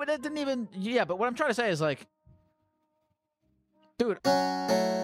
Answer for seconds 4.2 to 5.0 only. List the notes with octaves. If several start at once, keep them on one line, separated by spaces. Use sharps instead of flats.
F#3 C#4 F#4
F#3 A3 E4